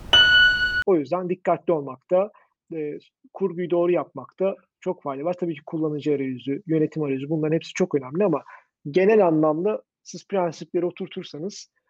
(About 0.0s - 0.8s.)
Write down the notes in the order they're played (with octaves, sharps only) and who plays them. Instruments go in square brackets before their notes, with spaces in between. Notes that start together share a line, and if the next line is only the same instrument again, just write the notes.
[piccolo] F#6 [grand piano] F#7